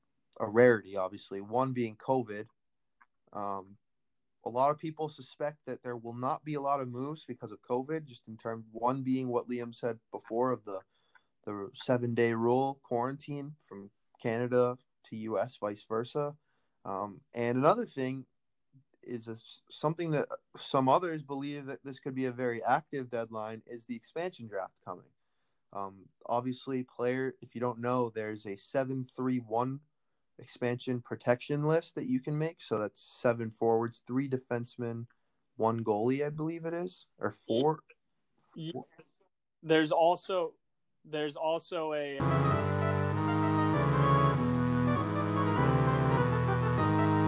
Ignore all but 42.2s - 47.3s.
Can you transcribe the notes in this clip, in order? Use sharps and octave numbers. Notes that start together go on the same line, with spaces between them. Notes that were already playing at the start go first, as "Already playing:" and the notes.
Already playing: F2 C#3 E3
E5
D#5
G2 D3 E5
E5
G#2 D#3
F5
E5
D#5
D2 C#3 E3 D5
C5
C#5
E2 B2
D5
G#2 E3 C#5
D5
C#5
A#4
D2 C3 E3 B4
C5
A#4
E2 B2 B4
A4
G4
A4
G#2 D#3 D#5
E5